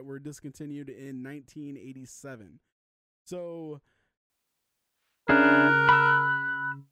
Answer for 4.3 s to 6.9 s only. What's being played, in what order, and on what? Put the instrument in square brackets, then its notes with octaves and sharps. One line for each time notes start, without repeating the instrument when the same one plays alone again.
[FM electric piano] C#3 [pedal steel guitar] D4 E4 G#4 [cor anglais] A#4 [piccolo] F#6
[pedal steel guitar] B5 E6